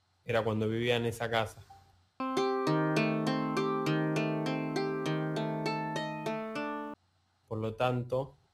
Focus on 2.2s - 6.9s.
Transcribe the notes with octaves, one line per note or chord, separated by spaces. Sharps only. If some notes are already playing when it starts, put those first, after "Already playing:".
Already playing: C4
G4
D#3
A3
C4
G4
D#3
A3
C4
G4
D#3
A3
A4
D#5
A3
D4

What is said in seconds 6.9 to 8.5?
Por lo tanto,